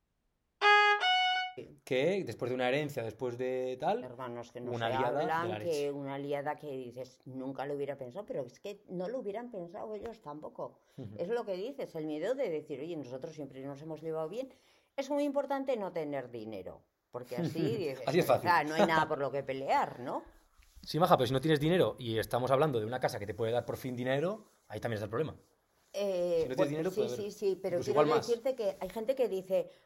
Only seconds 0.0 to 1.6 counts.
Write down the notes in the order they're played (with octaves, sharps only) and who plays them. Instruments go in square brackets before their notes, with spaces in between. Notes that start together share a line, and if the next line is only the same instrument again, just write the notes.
[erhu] G#4
F#5